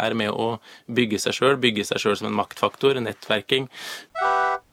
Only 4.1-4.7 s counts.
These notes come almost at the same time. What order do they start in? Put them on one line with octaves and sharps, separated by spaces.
E5 F#5 G4 B4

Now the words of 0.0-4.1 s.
her, med å bygge seg sjøl, bygge seg sjøl som en maktfaktor, nettverking,